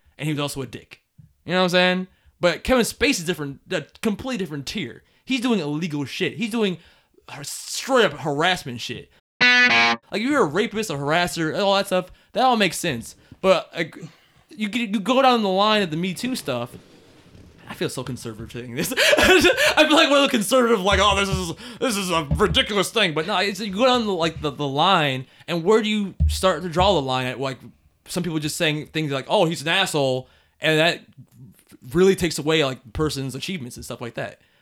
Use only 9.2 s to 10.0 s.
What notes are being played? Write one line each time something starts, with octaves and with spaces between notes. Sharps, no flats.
B3
A#2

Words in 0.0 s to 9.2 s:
and he was also a dick. You know what I'm saying? But Kevin Spacey's different, a completely different tier. He's doing illegal shit. He's doing straight up harassment shit.